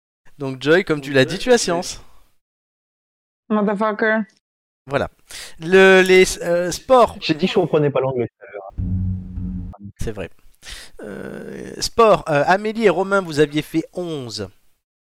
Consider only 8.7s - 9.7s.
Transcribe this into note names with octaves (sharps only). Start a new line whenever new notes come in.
F#2
F#2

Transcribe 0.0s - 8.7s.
Donc Joy, comme tu l'as dit, tu as science. Motherfucker. Voilà. Le, les euh, sports, J'ai dit que je comprenais pas l'anglais tout à l'heure.